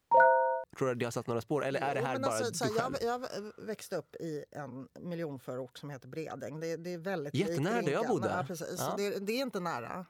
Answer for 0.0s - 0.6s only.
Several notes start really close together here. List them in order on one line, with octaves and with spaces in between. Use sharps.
A#5 C5 E5 F#6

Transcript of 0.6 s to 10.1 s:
Tror du det har satt några spår? Eller är det Jo, här men bara alltså, så du själv? jag, jag växte upp i en miljonförort som heter Bredäng. Det, det är väldigt Jättenära där jag bodde. Ja, precis. Ja. Det, det är inte nära.